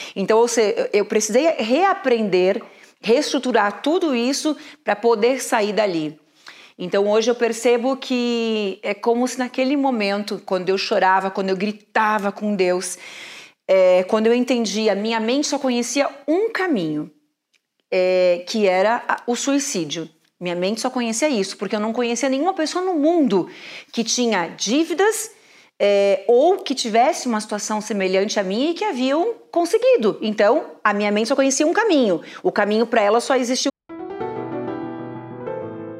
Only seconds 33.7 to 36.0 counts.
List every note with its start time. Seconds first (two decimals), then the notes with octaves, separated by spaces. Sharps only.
33.89 E4
33.99 F#4
34.10 G4
34.20 B2 F#4 A4
34.35 B2 E4 G4
34.51 B2 D4 F#4
34.67 B2 E4 G4
34.83 B2
34.99 B2
35.15 B2
35.31 B2
35.40 B4
35.46 E3 A4 C5
35.62 A2
35.78 E3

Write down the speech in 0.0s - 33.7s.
Então, ou seja, eu precisei reaprender, reestruturar tudo isso para poder sair dali. Então hoje eu percebo que é como se naquele momento, quando eu chorava, quando eu gritava com Deus, é, quando eu entendia, minha mente só conhecia um caminho, é, que era o suicídio. Minha mente só conhecia isso, porque eu não conhecia nenhuma pessoa no mundo que tinha dívidas é, ou que tivesse uma situação semelhante à minha e que haviam conseguido. Então, a minha mente só conhecia um caminho. O caminho para ela só existia